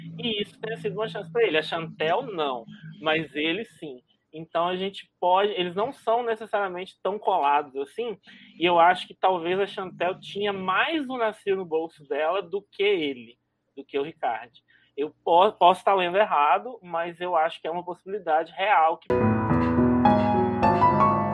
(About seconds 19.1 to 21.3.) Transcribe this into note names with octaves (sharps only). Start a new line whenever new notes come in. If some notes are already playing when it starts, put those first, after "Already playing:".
Already playing: B1 F#2 B4
A2
E2
B2
G#2 G#5
F#3
G#1 A5
B5
G#2
C#6